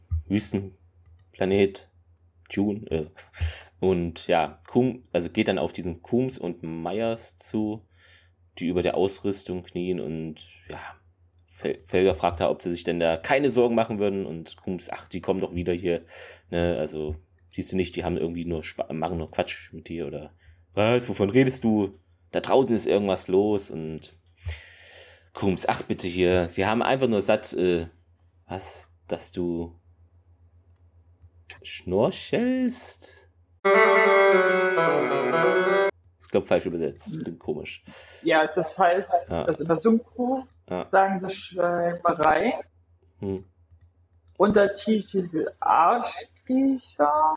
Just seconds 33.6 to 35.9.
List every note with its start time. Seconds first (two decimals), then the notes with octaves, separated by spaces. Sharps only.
33.65 G3
33.74 A3
33.86 G3
33.96 A3
34.05 G3
34.32 F#3
34.48 F#3
34.76 E3
34.88 D3
34.98 B2
35.10 C#3
35.22 B2
35.33 E3
35.43 F#3
35.55 F#3
35.66 G3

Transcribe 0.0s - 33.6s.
Wüstenplanet, June, äh, und ja, Kum, also geht dann auf diesen Kums und Meyers zu, die über der Ausrüstung knien und ja, Felger fragt da, ob sie sich denn da keine Sorgen machen würden und Kums, ach, die kommen doch wieder hier, ne, also siehst du nicht, die haben irgendwie nur, Sp machen nur Quatsch mit dir oder was, wovon redest du? Da draußen ist irgendwas los und Kums, ach bitte hier, sie haben einfach nur satt, äh, was, dass du schnorchelst?